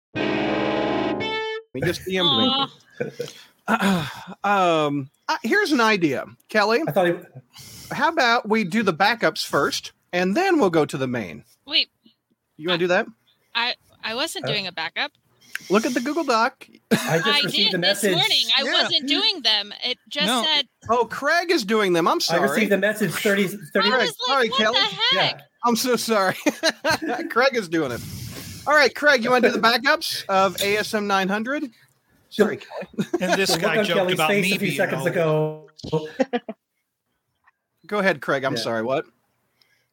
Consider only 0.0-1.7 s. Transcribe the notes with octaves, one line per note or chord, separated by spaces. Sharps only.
D2 C3 G#3 D#4 E4
A4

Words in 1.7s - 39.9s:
He just DM'd me. Aw. um, uh, here's an idea, Kelly. I thought he, How about we do the backups first, and then we'll go to the main. Wait, You want to do that? I I wasn't Uh, doing a backup. Look at the Google Doc. I just I received did a this morning. I Yeah. wasn't doing them. It just No. said Oh, Craig is doing them. I'm sorry. I received a message 30, 30 I was like, Sorry, what Kelly. the heck? Yeah. I'm so sorry. Craig is doing it. All right, Craig, you want to do the backups of ASM 900? Sorry, Kelly. And this The guy joked Kelly's about me a few seconds old. ago. Go ahead, Craig. I'm Yeah. sorry. What?